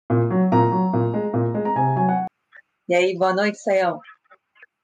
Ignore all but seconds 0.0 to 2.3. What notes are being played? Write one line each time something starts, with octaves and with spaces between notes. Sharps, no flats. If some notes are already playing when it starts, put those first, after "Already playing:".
A#2
F#3
A#2 A#5
F#3
A#2
G#3
A#2
G#3
A#5
C3 G#5
F#3 G#5
F#5